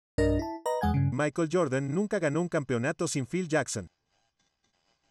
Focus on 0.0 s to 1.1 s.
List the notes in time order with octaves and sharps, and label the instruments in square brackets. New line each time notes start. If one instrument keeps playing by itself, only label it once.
[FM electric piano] B1 G2 D4 A#4 D#5 A#6
E4 A5
B4 D#5 A#5
E2 G#3 F#5 G#5 G#6
G2 C#3